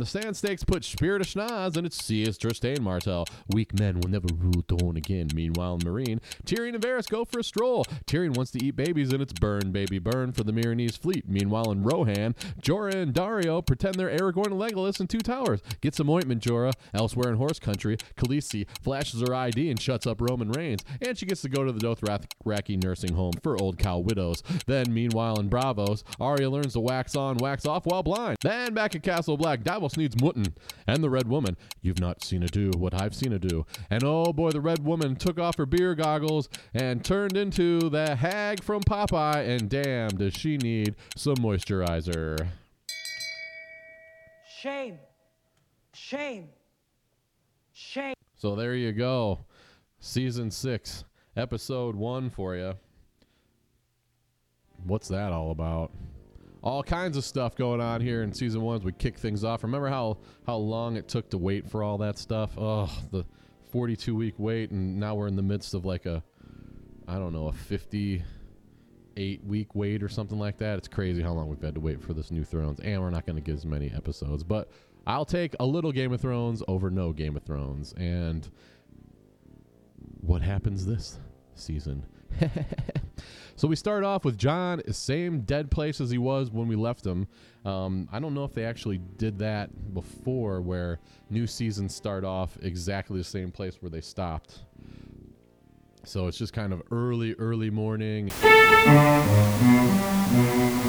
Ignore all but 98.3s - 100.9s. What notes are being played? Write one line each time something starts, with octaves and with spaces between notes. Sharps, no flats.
A4
D3
G#2
B2
G3
B2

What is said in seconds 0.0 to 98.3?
the Sand Snakes put Spirit of Schnoz, and it's Seas Trystane Martell. Weak men will never rule Dorne again. Meanwhile, in Meereen, Tyrion and Varys go for a stroll. Tyrion wants to eat babies, and it's burn, baby, burn for the Meereenese fleet. Meanwhile, in Rohan, Jorah and Daario pretend they're Aragorn and Legolas in Two Towers. Get some ointment Jorah. Elsewhere in horse country, Khaleesi flashes her ID and shuts up Roman Reigns, and she gets to go to the Dothraki nursing home for old cow widows. Then, meanwhile, in Braavos, Arya learns to wax on, wax off while blind. Then, back at Castle Black, Davos needs Mutton and the Red Woman. You've not seen her do what I've seen her do. And oh boy, the Red Woman took off her beer goggles and turned into the hag from Popeye, and damn, does she need some moisturizer. Shame. Shame. Shame. So there you go. Season 6, episode 1 for you. What's that all about? All kinds of stuff going on here in season 1 as we kick things off. Remember how how long it took to wait for all that stuff? Oh, the 42 week wait and now we're in the midst of like a I don't know, a 58 week wait or something like that. It's crazy how long we've had to wait for this new Thrones and we're not going to get as many episodes, but I'll take a little Game of Thrones over no Game of Thrones. And what happens this season. so we start off with Jon, same dead place as he was when we left him. Um, I don't know if they actually did that before, where new seasons start off exactly the same place where they stopped. So it's just kind of early, early morning,